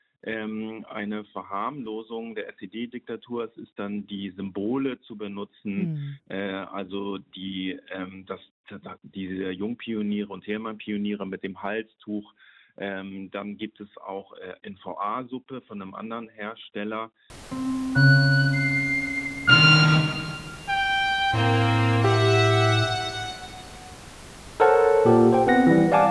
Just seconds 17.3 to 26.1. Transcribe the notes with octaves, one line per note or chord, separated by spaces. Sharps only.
C4
C#3 F#6
C7
C2 D#3 D4 C6 F6
G5
A2 A#3 C4
G4 E5 F#5
A4 A#4 C5 C#5 F#5 A5
A#2 G4
C5 G5
B3 C4 F#5 A#6
E3 G3
D5 F5 F#5 G#5 A5 D6